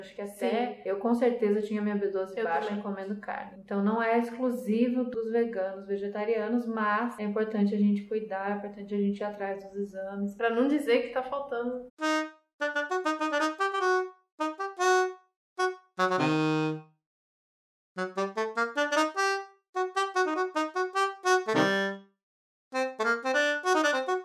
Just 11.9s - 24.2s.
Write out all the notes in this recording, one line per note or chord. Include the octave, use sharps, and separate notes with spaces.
D#4
D4
D4
F#4
D#4
D#4
D4
D#4
G4
G4
F#4
D#4
G4
F#4
F#4
F#3
F#3
C3 D#3
F#3
G3
A3
A#3
D4
D4
D#4
G4
F#4
G4
F#4
D#4
F#4
D#4
F#4
G4
F#4
A3
C3 D#3 G3
C4
A3
A#3
C4
D4
F#4
D#4
D4
C4
F#4